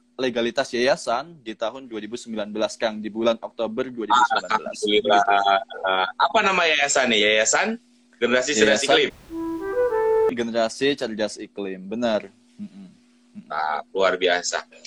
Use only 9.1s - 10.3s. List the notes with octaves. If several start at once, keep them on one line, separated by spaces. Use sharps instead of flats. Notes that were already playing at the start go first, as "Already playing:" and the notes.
E4
G4
B4
A4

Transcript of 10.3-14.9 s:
Generasi Cerdas Iklim, benar. Nah, luar biasa.